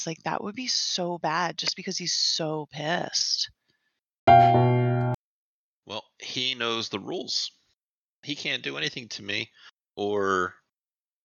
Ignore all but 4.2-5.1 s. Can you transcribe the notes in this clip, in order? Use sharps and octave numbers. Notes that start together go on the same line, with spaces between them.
B2 F5 G5
B2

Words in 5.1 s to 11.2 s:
Well, he knows the rules. He can't do anything to me or